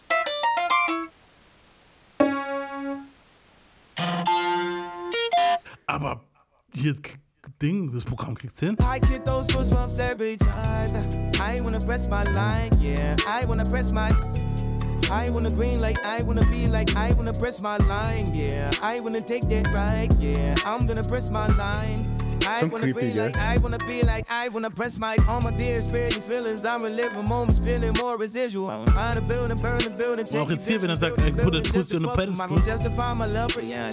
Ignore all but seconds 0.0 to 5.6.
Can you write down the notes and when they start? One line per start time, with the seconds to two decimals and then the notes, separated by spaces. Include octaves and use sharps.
0.10 F4 E5
0.26 D5
0.43 A#5
0.57 F4 F5
0.70 F5 C6 D6
0.88 E4 C#6
2.20 C#4
3.99 D#3 F3
4.27 F4 A5
5.13 A#4
5.33 G4 F5